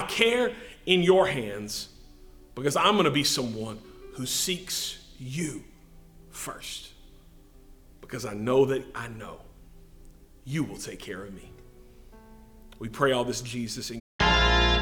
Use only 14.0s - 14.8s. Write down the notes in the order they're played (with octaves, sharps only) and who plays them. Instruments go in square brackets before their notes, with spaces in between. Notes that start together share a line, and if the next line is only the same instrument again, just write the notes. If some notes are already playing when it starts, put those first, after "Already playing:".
[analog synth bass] A#1 [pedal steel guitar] G#3 E4 A5 [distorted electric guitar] F5 C6